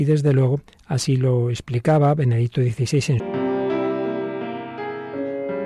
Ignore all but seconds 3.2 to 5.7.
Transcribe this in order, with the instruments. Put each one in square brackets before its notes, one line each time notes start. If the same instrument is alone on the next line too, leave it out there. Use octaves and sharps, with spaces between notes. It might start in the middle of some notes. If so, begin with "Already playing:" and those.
Already playing: [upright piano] F3 A#3 [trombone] G3
[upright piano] C3
E4
A#3
A#3
G#4
[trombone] C#3 [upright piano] C#4
[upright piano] G3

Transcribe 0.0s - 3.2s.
desde luego así lo explicaba Benedicto XVI en